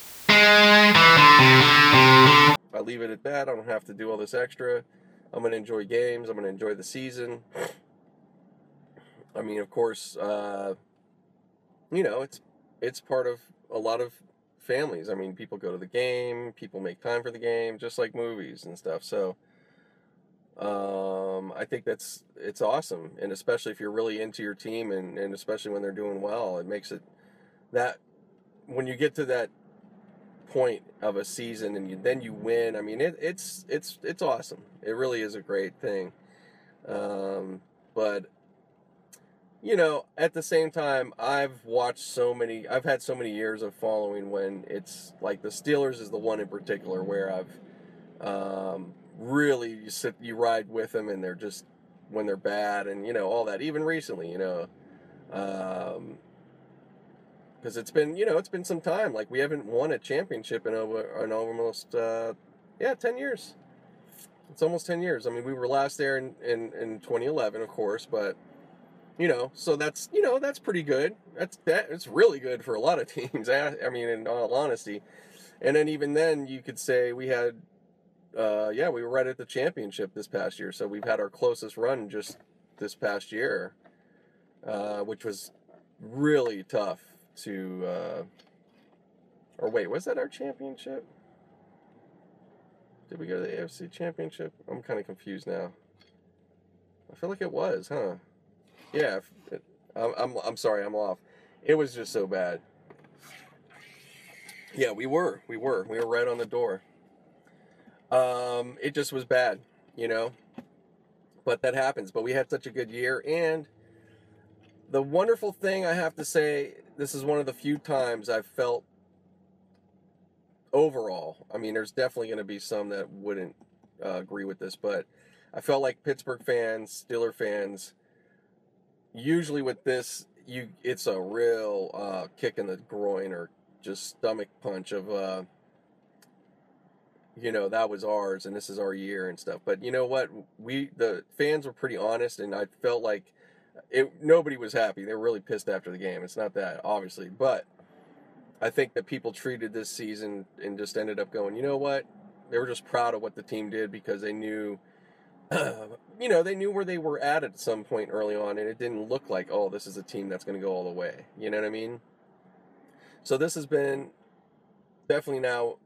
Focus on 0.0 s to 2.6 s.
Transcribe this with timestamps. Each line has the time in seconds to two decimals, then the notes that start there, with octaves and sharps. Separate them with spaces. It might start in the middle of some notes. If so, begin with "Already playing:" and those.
0.30 G#3
0.95 E3
1.17 D3
1.39 C3
1.61 D3
1.94 C3
2.27 D3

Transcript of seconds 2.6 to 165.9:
I leave it at that, I don't have to do all this extra. I'm going to enjoy games. I'm going to enjoy the season. I mean, of course, uh, you know, it's it's part of a lot of families. I mean, people go to the game, people make time for the game, just like movies and stuff. So, um, I think that's it's awesome, and especially if you're really into your team, and and especially when they're doing well, it makes it that when you get to that point of a season and you, then you win. I mean, it, it's it's it's awesome. It really is a great thing. Um, but you know, at the same time, I've watched so many. I've had so many years of following when it's like the Steelers is the one in particular where I've um, really you sit you ride with them and they're just when they're bad and you know all that. Even recently, you know. Um, because it's been you know it's been some time. Like we haven't won a championship in over in almost uh, yeah ten years. It's almost ten years. I mean, we were last there in, in, in 2011, of course, but you know, so that's you know that's pretty good. That's that it's really good for a lot of teams. I mean, in all honesty, and then even then, you could say we had, uh, yeah, we were right at the championship this past year. So we've had our closest run just this past year, uh, which was really tough to, uh, or wait, was that our championship? Did we go to the AFC championship? I'm kind of confused now. I feel like it was, huh? Yeah, I'm, I'm, I'm sorry, I'm off. It was just so bad. Yeah, we were, we were, we were right on the door. Um, it just was bad, you know. But that happens. But we had such a good year, and the wonderful thing I have to say this is one of the few times I've felt overall. I mean, there's definitely going to be some that wouldn't uh, agree with this, but I felt like Pittsburgh fans, Steeler fans, usually with this, you it's a real uh, kick in the groin or just stomach punch of, uh, you know, that was ours and this is our year and stuff. But you know what? We the fans were pretty honest, and I felt like it nobody was happy. They were really pissed after the game. It's not that obviously, but I think that people treated this season and just ended up going, you know what? They were just proud of what the team did because they knew, you know, they knew where they were at at some point early on, and it didn't look like, oh, this is a team that's going to go all the way. You know what I mean? So this has been definitely now.